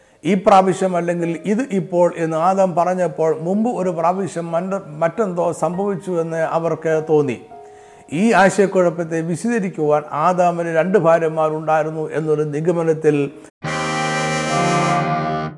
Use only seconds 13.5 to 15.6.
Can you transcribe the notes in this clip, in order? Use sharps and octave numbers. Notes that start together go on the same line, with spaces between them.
D#2 C4 G4
D3 F3 G4 F5 D6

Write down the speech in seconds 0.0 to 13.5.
ഈ പ്രാവശ്യം അല്ലെങ്കിൽ ഇത് ഇപ്പോൾ എന്ന് ആദം പറഞ്ഞപ്പോൾ മുമ്പ് ഒരു പ്രാവശ്യം മറ്റ മറ്റെന്തോ സംഭവിച്ചു എന്ന് അവർക്ക് തോന്നി. ഈ ആശയക്കുഴപ്പത്തെ വിശദീകരിക്കുവാൻ ആദാമിന് രണ്ട് ഭാര്യമാരുണ്ടായിരുന്നു എന്നൊരു നിഗമനത്തിൽ